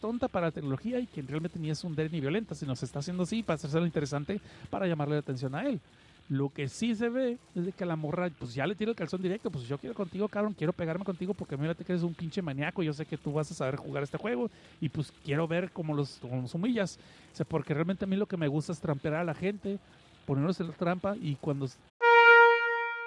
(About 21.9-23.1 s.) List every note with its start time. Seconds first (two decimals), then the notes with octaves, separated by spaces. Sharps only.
22.03 A#4